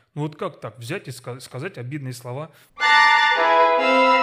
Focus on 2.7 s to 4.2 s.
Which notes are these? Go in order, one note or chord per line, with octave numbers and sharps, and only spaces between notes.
A5 A#5 D6 F#6 A6 C7
E4 G#4 B4
C4 F5 B5 E6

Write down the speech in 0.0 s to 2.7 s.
Ну вот как так взять и сказать обидные слова